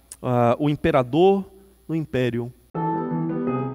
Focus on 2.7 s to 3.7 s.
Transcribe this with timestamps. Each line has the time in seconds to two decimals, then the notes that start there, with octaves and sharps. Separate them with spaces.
2.74 E3 A4
2.93 G3 B3
3.11 E3
3.29 G3 B3
3.47 C3 G#4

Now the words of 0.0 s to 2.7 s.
uh, o imperador no Império